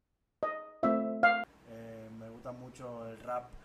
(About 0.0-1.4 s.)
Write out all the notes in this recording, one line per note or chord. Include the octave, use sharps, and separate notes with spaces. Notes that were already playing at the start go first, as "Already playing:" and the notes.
D#5
A3 C4 F4 E5
F5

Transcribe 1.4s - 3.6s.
Eh, me gusta mucho el rap